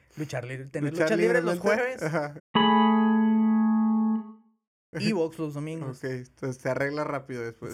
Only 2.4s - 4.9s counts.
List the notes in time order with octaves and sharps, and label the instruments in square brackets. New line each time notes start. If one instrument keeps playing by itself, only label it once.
[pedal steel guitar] A3 G#4 B5